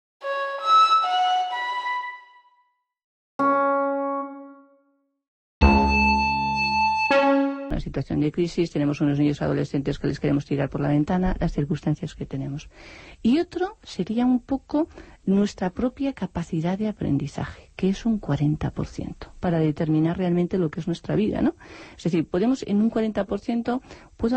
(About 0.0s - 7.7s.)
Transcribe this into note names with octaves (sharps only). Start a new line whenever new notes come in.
C#5
E6
F#5
B5
C#4
C#2 A5
C#4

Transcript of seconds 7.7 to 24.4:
una situación de crisis, tenemos unos niños adolescentes que les queremos tirar por la ventana, las circunstancias que tenemos. Y otro sería un poco nuestra propia capacidad de aprendizaje, que es un 40%, para determinar realmente lo que es nuestra vida, ¿no? Es decir, podemos en un 40%, puedo